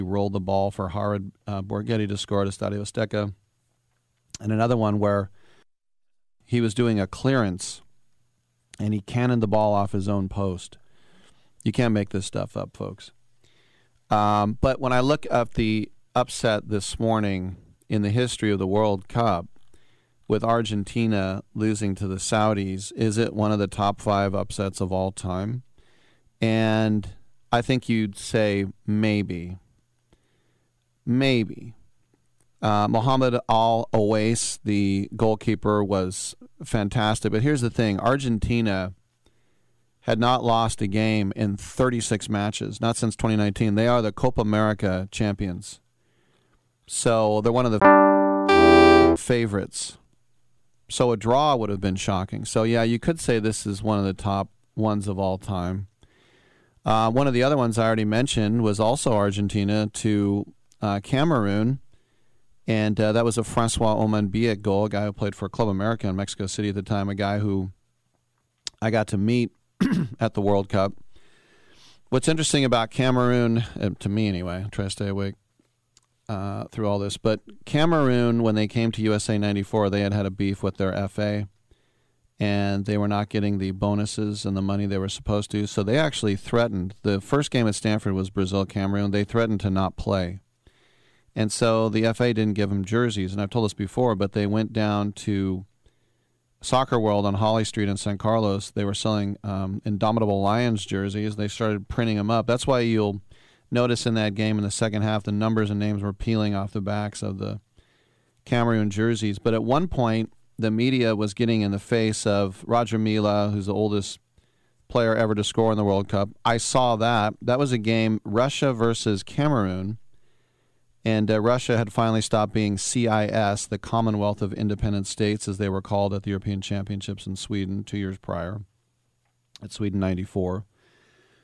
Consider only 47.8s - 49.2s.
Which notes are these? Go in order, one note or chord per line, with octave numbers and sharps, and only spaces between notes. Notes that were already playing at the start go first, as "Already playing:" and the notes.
G3 D4
E2 G4